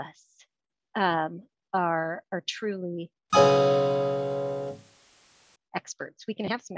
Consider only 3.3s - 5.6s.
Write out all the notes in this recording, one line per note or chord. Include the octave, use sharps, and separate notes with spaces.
B1 C#3 E4 G#5 D#6